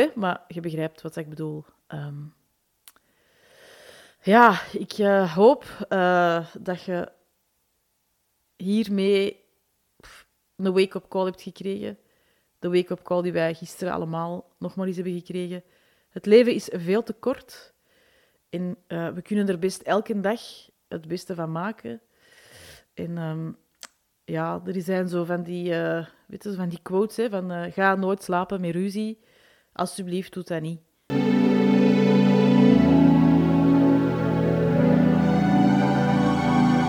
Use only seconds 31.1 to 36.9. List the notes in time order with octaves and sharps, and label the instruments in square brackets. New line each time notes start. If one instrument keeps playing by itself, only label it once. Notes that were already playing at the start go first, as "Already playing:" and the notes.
Already playing: [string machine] C#3 G3 B3 A4
B4
E2 B2 A3 C#4
E2 C#3 G3 B3 D4
F#5
G5
C#6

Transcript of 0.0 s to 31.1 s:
hè, maar je begrijpt wat ik bedoel. Um, ja, ik hoop dat je hiermee een wake-up call hebt gekregen. De wake-up call die wij gisteren allemaal nog maar eens hebben gekregen. Het leven is veel te kort. En uh, we kunnen er best elke dag het beste van maken. En um, ja, er zijn zo van die, uh, weet je, van die quotes, hè, van uh, ga nooit slapen met ruzie. Alsjeblieft, doe dat niet.